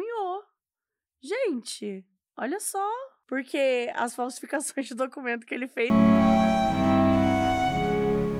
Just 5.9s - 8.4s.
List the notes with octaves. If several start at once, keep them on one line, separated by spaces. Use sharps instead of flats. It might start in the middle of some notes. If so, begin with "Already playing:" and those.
Already playing: A2 F#3 A3 C#4 E4
G5
G2 D#3 G3 C4 E4
F#5
C#3 F3 G#3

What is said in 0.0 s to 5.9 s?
Yo. Gente, Olha só. Porque as falsificações de documento que ele fez